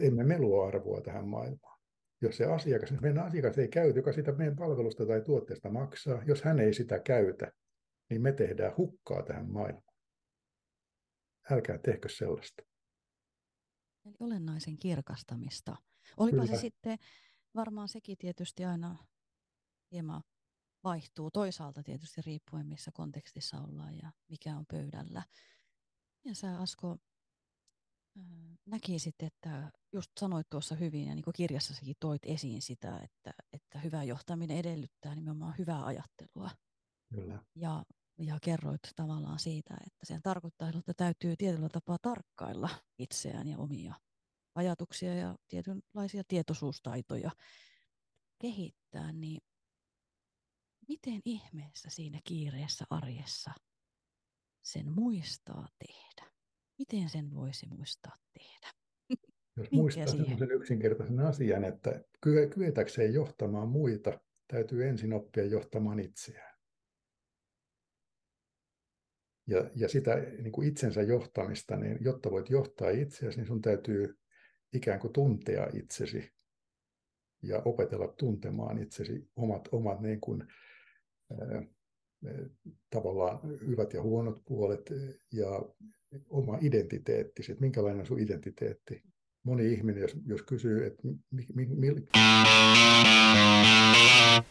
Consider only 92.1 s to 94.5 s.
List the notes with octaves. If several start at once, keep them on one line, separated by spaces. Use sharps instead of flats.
A2
A2
A#2
A2
G#2
A2
A#2
B2
A#2